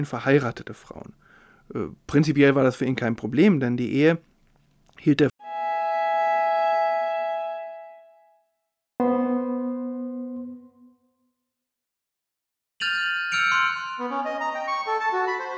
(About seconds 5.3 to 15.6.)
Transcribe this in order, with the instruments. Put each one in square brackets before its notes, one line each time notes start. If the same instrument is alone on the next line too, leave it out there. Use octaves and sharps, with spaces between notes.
[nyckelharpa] E5 G#5
[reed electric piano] B3 C5 C6
[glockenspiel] F6 G6 A6 D#7 F7 F#7
E6 F6 G6 C#7 D7 F7
C6 F#6
[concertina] B3
C#4
D#5
A#5
G5
C#6
A4
A5
F#4
B5
C5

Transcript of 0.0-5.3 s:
verheiratete Frauen. Äh, prinzipiell war das für ihn kein Problem, denn die Ehe hielt er